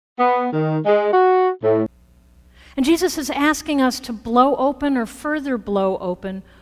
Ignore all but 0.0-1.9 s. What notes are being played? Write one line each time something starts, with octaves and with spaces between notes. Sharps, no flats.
B3
D#3
G#3
F#4
A2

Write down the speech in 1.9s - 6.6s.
And Jesus is asking us to blow open or further blow open